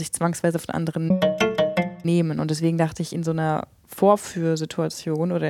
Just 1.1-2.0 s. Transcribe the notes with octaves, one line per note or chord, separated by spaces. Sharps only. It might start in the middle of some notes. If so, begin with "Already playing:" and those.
Already playing: F#3
D#3
A3 F4
D#3
F3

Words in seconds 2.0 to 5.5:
nehmen. Und deswegen dachte ich, in so einer Vorführsituation oder